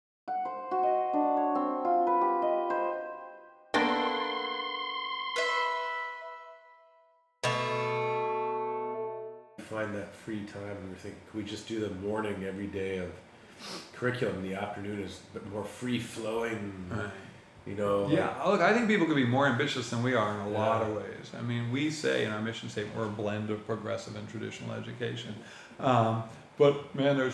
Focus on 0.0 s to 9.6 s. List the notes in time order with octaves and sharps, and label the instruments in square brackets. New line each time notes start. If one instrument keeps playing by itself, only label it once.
[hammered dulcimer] F#5
C5
F#4
D#5
D4
C#5
C4
F4
B4
G4
D#5
C5
[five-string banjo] A#3 B3 A4 [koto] D4 A#4 G5 [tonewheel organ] C6
[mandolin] B4 E5
[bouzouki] B2 A3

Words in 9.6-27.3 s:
find that free time? And we were thinking, could we just do the morning every day of curriculum? The afternoon is a bit more free flowing. right. You know. like- Yeah, look, I think people could be more ambitious than we are in a lot of ways. I mean, we say in our mission statement we're a blend of progressive and traditional education. Um, but man, there's